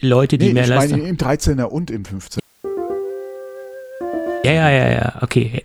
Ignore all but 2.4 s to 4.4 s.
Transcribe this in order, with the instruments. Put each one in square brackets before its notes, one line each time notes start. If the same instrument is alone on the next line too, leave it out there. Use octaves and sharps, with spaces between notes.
[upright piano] G4 [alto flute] A4
[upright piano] F4 [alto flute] A4
[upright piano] G4 [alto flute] B4
[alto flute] B4
C5
[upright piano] F4 [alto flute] D5
[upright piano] E4
F4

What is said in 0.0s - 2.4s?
Leute, die nee, mehr ich Leistung. Meine, im 13er und im 15er.